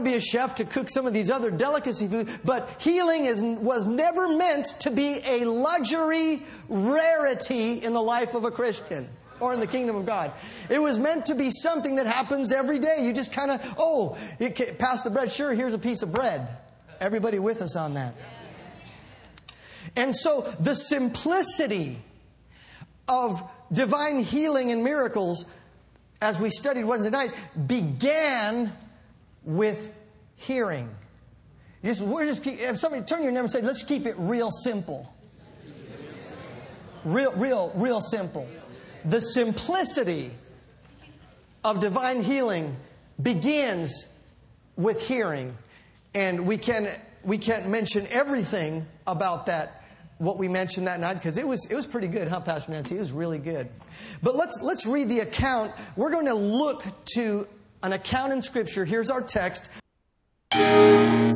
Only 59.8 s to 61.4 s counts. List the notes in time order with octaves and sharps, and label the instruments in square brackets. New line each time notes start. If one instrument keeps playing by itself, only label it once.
[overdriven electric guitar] A#2 G5 [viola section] D#4 G#4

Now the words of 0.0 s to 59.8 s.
to be a chef to cook some of these other delicacy foods. But healing is, was never meant to be a luxury rarity in the life of a Christian or in the kingdom of God. It was meant to be something that happens every day. You just kind of, oh, pass the bread. Sure, here's a piece of bread. Everybody with us on that. And so the simplicity of divine healing and miracles as we studied Wednesday night began with hearing. Just, we're just keep, if somebody turn your number and say, let's keep it real simple. Real, real, real simple. The simplicity of divine healing begins with hearing. And we can we can't mention everything about that what we mentioned that night because it was it was pretty good, huh, Pastor Nancy? It was really good. But let's let's read the account. We're going to look to an account in Scripture. Here's our text,